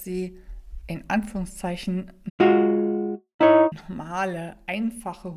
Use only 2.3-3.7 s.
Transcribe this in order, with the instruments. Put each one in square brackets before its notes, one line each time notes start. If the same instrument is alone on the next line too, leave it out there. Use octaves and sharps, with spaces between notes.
[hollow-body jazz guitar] G#3 F4 F#4
[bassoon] D#4 [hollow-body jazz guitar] E4 C#5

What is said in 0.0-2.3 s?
sie in Anführungszeichen